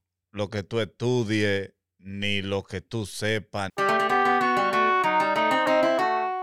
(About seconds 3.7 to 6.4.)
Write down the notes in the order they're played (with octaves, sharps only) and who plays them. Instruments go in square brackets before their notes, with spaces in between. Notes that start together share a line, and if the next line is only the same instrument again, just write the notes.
[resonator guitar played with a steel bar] G3 [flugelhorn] G4
[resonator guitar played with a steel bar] A3
A3
[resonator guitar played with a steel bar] B3 [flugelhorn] G4
[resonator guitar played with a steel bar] B3
[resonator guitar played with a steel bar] B3 [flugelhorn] F#4
[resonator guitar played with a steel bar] G3
[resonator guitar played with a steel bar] A3 [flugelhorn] F#4
[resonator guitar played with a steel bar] F#3 [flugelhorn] D#4
[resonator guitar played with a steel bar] G3
[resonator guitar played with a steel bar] A3 [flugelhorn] D#4
[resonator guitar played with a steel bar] C4
[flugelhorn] C4 [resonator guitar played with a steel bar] D#4
[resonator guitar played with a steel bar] E4
[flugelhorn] A3 [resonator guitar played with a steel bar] F#4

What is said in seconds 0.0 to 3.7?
lo que tú estudies, ni lo que tú sepas,